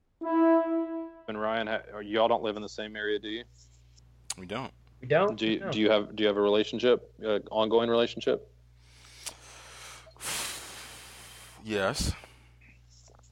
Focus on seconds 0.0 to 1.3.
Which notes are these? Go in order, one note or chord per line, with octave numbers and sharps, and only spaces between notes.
E4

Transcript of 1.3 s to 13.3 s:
and Ryan have, y'all don't live in the same area, do you? We don't. We don't. Do you, no. do you have do you have a relationship, uh, ongoing relationship? Yes.